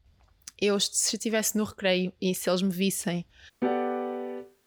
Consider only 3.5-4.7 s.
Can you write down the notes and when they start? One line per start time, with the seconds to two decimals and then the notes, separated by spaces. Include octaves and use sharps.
3.62 B3 G4 A4 D5 F#5